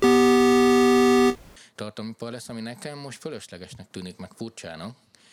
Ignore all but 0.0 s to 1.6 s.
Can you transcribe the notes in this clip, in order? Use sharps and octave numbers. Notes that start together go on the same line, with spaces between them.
B3 G4